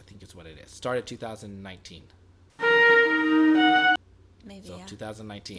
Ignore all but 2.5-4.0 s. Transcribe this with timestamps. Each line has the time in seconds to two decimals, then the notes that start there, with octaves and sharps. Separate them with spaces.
2.61 A#4
3.06 D#4
3.58 F#5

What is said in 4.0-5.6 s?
Maybe, so yeah. 2019.